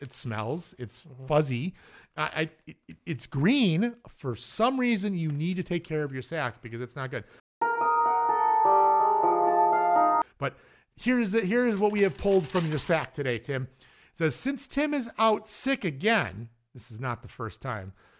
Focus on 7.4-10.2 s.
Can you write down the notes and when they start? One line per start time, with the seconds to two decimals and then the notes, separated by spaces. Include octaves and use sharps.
7.61 A#4
7.81 D#6
8.05 F#5
8.29 A4
8.65 G3
9.00 G#3
9.23 F3
9.47 A5
9.72 F5
9.96 D#4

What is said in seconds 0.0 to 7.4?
It smells. It's mm-hmm. fuzzy. I, I it, it's green. For some reason, you need to take care of your sack because it's not good.